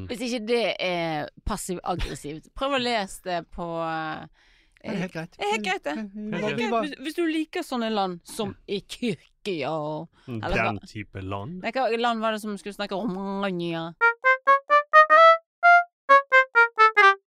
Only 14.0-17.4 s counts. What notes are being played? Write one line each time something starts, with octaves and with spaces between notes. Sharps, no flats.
A#4
C5
C#5
D5
D#5
D#5
E5
F5
C#5
C5
A#4
A4
G#4
G4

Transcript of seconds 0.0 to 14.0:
hvis ikke det er passiv-aggressivt, prøv å lese det på eh, Det er helt greit. Det er helt greit, det. Helt greit. Hvis du liker sånne land som i Tyrkia Tokyo Eller Den type land. Nei, land var det som skulle snakke Romania?